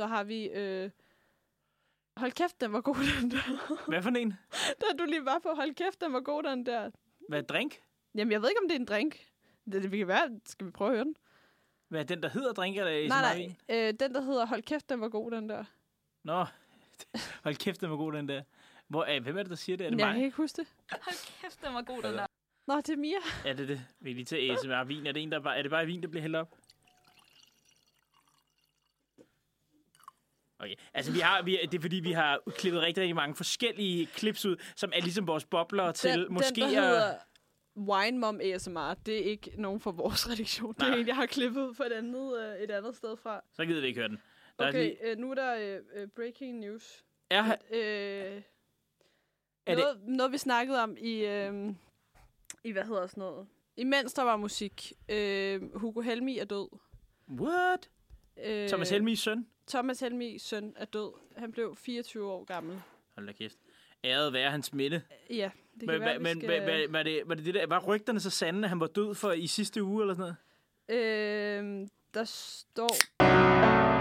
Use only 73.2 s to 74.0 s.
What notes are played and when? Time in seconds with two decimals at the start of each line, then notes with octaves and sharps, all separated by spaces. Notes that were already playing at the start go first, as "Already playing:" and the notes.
Already playing: C2 F#3 D4 D#4 F#4
73.34 F#3
73.63 A3